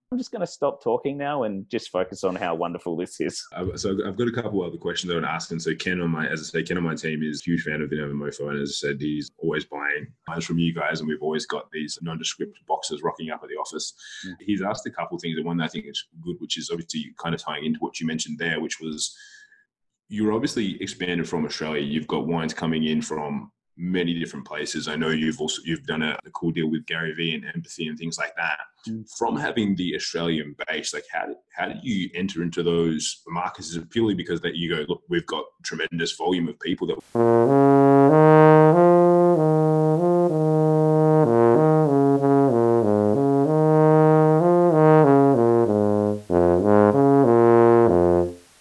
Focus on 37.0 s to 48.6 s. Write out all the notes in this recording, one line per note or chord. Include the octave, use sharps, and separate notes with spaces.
A#2
C#3
D#3
F3
D#3
F3
D#3
A#2
D#3
C#3
C#3
A#2
G#2
C#3
D#3
F3
D#3
C#3
A#2
G#2
F2
G#2
C#3
A#2
F2